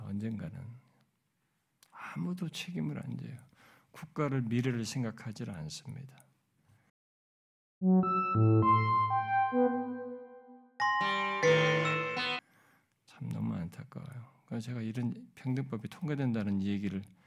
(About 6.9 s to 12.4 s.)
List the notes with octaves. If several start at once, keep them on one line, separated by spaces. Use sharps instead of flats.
F#3
E6
A2
C6
G5
B3
G#5 C6 A#6
G3
A2 D#3 B4 A6 C7 C#7
E6 E7
B3